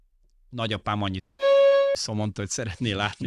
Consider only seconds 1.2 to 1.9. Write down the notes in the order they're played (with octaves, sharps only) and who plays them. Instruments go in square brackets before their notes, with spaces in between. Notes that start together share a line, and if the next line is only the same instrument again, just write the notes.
[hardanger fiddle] C#5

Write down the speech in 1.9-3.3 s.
szó mondta, hogy szeretné látni